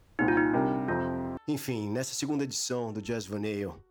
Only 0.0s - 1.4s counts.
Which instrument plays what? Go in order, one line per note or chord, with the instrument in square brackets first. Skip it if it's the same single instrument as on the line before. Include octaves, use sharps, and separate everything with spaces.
[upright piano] C2 A#2 G3 C4 [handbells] D#4
[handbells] F4
D#4
[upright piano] C3 G3 D4 G4 A#4
[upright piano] F2 C3 F3 C4 [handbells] F4